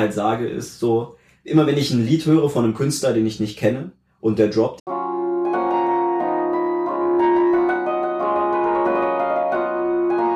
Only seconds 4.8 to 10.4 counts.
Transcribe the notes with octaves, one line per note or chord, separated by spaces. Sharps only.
F#3 C#4 F4
G#5
F3 A#3 C#4 F#5
A#5
A#5
F3 B3 D#4
B5
G#3 C#4 F4
A#5
B5
F#3 B3 F4 F#5
F#5
D#5
F#5
G#3 C#4 F4
D#5
B4
A#4
C#5
F#3 A#3 C#4 B4
D#5
C#5
F5
D#5
F5
F#3 B3 F4 F#5
G#5
A#3 A#5